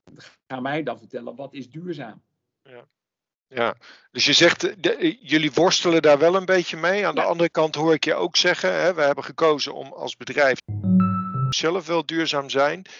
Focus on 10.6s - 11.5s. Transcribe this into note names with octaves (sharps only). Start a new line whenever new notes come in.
G#2
F#3
E6
C3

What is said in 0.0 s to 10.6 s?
ga mij dan vertellen, wat is duurzaam? Ja. Ja, dus je zegt, de, jullie worstelen daar wel een beetje mee. Aan ja. de andere kant hoor ik je ook zeggen, hè, we hebben gekozen om als bedrijf